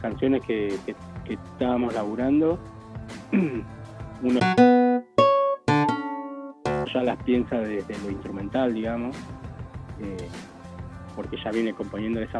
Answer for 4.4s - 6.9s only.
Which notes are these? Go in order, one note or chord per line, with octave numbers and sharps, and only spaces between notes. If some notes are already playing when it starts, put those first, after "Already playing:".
F#3
B3
C#5
D3
C#4
D2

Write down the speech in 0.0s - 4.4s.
canciones que, estábamos laburando, uno